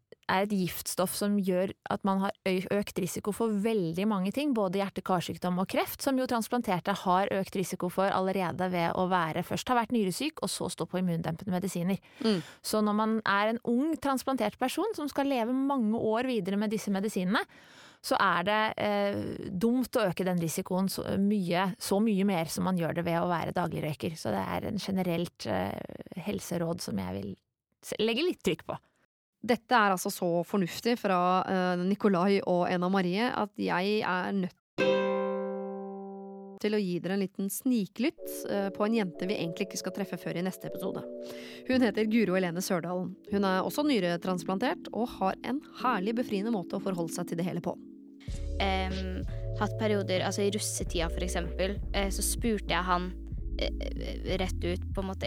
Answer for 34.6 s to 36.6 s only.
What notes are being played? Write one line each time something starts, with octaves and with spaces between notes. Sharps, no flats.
G3 C5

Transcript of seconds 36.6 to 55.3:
til å gi dere en liten sniklytt eh, på en jente vi egentlig ikke skal treffe før i neste episode. Hun heter Guro Helene Sørdalen. Hun er også nyretransplantert og har en herlig befriende måte å forholde seg til det hele på. Um, hatt perioder, altså i russetida for eksempel, eh, så spurte jeg han rett ut, på en måte.